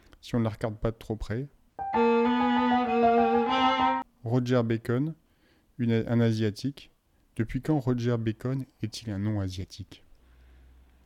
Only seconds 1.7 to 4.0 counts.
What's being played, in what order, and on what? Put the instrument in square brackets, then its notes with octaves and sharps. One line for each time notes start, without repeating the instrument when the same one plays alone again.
[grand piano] G5
[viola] A#3 [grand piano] A5
[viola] B3 [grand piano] A5
[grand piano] G#5
A5
F#5
[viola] A#3 [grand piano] F#5
[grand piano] F5
G5
G#5
[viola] C4 [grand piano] A5
[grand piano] A#5
A5
A#5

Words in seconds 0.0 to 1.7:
si on ne la regarde pas de trop près.